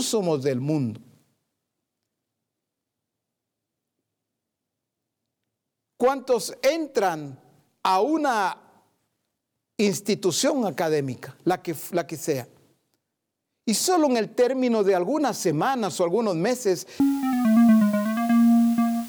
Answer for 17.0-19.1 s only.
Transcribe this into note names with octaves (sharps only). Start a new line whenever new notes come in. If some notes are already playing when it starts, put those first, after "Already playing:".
Already playing: C#4
C4
B3
A3
A#3
A3
G#3
G#3
A3
A#3
A#3
A#3